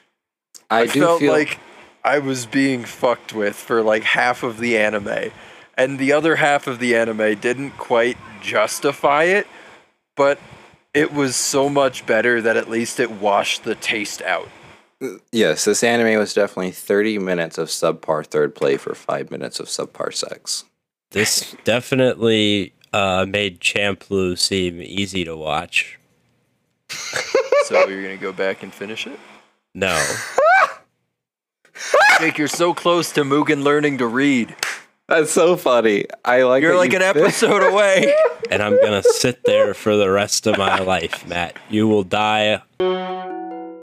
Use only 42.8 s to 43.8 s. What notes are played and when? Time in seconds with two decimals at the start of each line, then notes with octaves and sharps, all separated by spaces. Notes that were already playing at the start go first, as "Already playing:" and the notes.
Already playing: F#3 F#4
42.88 F#5
43.09 F#5
43.30 E4
43.51 B4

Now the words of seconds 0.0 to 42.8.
I, I, do felt feel like I was being fucked with for like half of the anime, and the other half of the anime didn't quite justify it, but it was so much better that at least it washed the taste out. yes, this anime was definitely 30 minutes of subpar third play for 5 minutes of subpar sex. This definitely uh, made Champloo seem easy to watch. So you're gonna go back and finish it? No, Jake, you're so close to Mugen learning to read. That's so funny. I like You're like you- an episode away. and I'm gonna sit there for the rest of my life, Matt. You will die